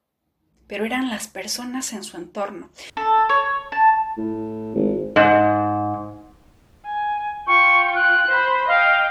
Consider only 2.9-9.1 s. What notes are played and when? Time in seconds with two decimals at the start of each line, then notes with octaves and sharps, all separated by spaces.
2.97 A4
3.29 C#5
3.72 A5
4.18 A2
4.75 G#1
5.16 G#2
6.85 G#5
7.47 F4 G5 C#6
7.95 F#6
8.27 C5 B5
8.68 D#5 F5 G5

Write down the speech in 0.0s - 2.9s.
Pero eran las personas en su entorno